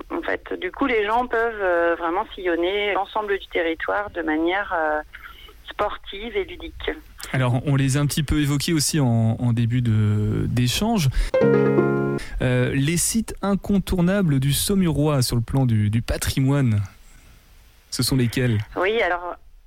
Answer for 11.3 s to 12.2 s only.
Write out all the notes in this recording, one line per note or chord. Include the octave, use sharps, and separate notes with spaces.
C5
C#3 G#3 A#4
G#4
G#4
F4